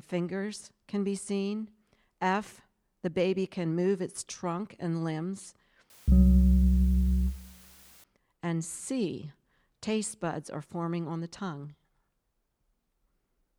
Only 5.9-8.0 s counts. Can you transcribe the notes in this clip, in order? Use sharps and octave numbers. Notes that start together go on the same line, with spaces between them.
C2 F#3